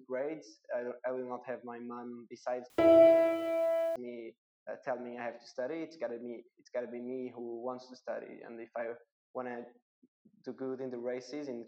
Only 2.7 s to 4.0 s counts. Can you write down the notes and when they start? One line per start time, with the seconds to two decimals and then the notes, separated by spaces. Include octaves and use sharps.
2.78 E4